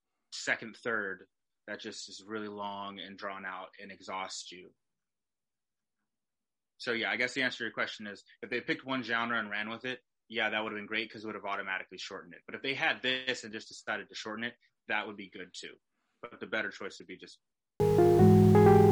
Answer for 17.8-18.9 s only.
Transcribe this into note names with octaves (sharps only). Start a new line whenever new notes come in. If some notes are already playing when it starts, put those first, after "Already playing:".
Already playing: G#2 D#3 G3 G#4 A#4
F4
G#2 E3 G#3 F#4
G#4
G4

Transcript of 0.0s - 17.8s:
second third that just is really long and drawn out and exhausts you. So yeah i guess the answer to your question is if they picked one genre and ran with it yeah that would have been great because it would have automatically shortened it. But if they had this and just decided to shorten it that would be good too. But the better choice would be just